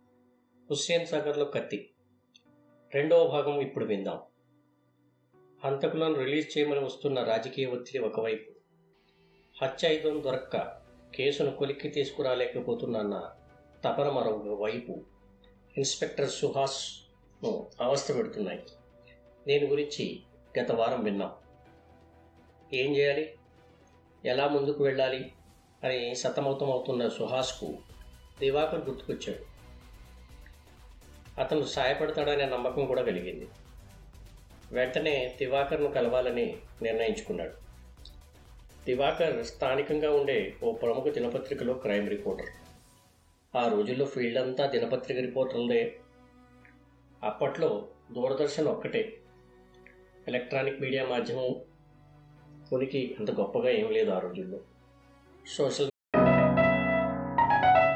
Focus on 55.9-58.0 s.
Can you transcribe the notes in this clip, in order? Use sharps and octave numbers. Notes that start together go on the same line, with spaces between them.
D#2 C#3 F#3 B3 D#5
E5
D#5
E5
A#5
G#5
F#5
E5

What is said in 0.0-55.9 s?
హుస్సేన్ సాగర్లో కత్తి. రెండవ భాగం ఇప్పుడు విందాం. హంతకులను రిలీజ్ చేయమని వస్తున్న రాజకీయ ఒత్తిడి ఒకవైపు. హత్యాయుధం దొరక్క కేసును కొలిక్కి తీసుకురాలేకపోతున్న తపన మరొక వైపు. ఇన్స్పెక్టర్ సుహాస్ను అవస్థ పెడుతున్నాయి. దీని గురించి గత వారం విన్నాం. ఏం చేయాలి? ఎలా ముందుకు వెళ్ళాలి? అని సతమతం అవుతున్న సుహాస్కు? దివాకర్ గుర్తుకొచ్చాడు. అతను సాయపడతాడనే నమ్మకం కూడా కలిగింది. వెంటనే దివాకర్ను కలవాలని నిర్ణయించుకున్నాడు. దివాకర్ స్థానికంగా ఉండే ఓ ప్రముఖ దినపత్రికలో క్రైమ్ రిపోర్టర్. ఆ రోజుల్లో ఫీల్డ్ అంతా దినపత్రిక రిపోర్టర్లే అప్పట్లో దూరదర్శన్ ఒక్కటే. ఎలక్ట్రానిక్ మీడియా మాధ్యమం. ఉనికి అంత గొప్పగా ఏం లేదు ఆ రోజుల్లో. సోషల్